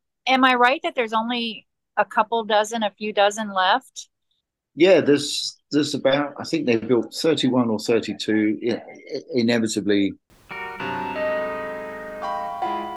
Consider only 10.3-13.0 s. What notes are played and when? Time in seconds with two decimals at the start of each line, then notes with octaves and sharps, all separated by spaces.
10.51 G3 F#4 A#4
10.80 G2 C3 F#3 A5 A#5 F#6
11.16 G#3 D#4 A4 D#5
12.22 F5 G5 B5 C#6
12.62 G#3 E4 F4 F#5 B5